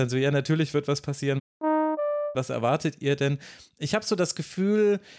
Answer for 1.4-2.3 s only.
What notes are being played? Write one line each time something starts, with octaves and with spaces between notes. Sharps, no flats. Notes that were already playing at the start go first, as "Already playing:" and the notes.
D#4
D5